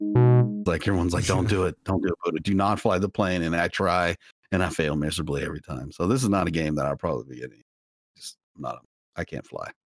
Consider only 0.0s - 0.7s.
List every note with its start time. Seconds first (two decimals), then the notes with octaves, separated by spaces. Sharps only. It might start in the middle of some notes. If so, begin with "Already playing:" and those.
Already playing: G#3 D#4
0.15 B2